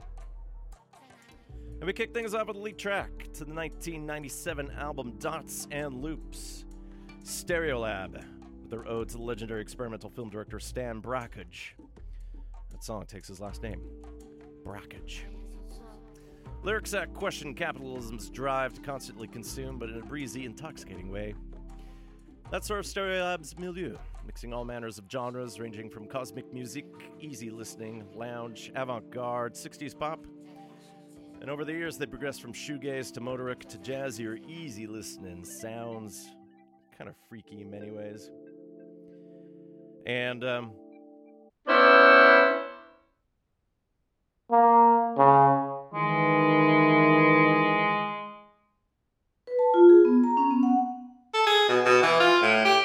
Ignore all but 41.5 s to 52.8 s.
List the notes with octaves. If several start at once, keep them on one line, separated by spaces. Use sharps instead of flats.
B3 C#4 D4 E4 C5
A#3
C#3
D#3 E3 G#3
B4
A5
F4
G#4
B3
A#5
C#4
B3
F#5
A4
G#4
B2
B2
E3
F4
A2
G4